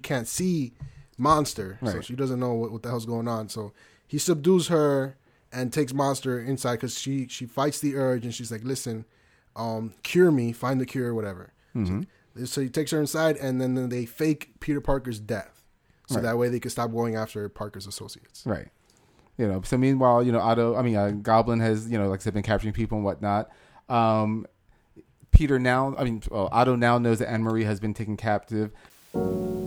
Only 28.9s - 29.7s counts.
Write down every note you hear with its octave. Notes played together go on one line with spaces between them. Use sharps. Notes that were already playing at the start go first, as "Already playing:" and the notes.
A1 G2 F#3 A3 A#4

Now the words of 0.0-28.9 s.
can't see monster, so she doesn't know what, what the hell's going on. So he subdues her and takes monster inside because she she fights the urge and she's like, "Listen, um, cure me, find the cure, whatever." So, so he takes her inside, and then, then they fake Peter Parker's death, so Right. that way they can stop going after Parker's associates. Right. You know, so meanwhile, you know, Otto, I mean, uh, Goblin has, you know, like I said, been capturing people and whatnot. Um, Peter now, I mean, well, Otto now knows that Anne Marie has been taken captive.